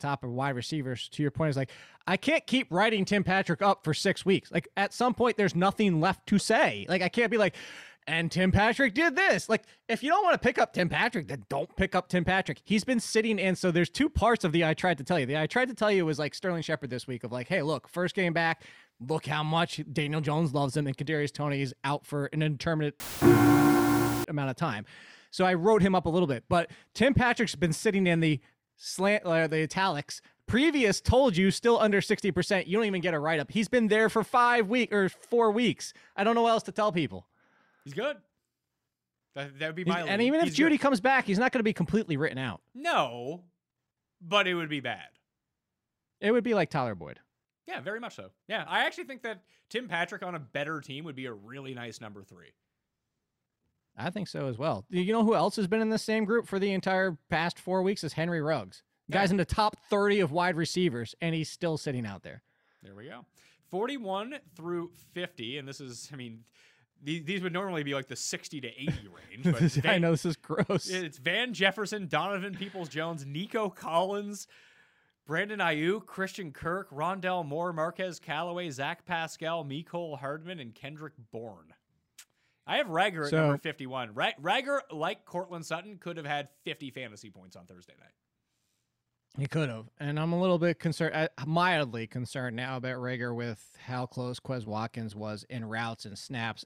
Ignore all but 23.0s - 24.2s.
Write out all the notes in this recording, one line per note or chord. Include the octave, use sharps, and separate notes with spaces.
D2 A#2